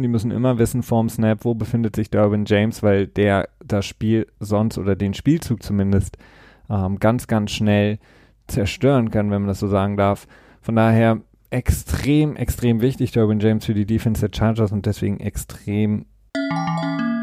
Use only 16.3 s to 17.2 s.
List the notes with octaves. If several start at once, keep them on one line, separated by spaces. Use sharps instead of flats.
C#4 E5
E3
G5
E3
E5
C#4
A#3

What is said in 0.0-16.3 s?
Die müssen immer wissen vorm Snap, wo befindet sich Derwin James, weil der das Spiel sonst oder den Spielzug zumindest ähm, ganz, ganz schnell zerstören kann, wenn man das so sagen darf. Von daher extrem, extrem wichtig, Derwin James für die Defense der Chargers und deswegen extrem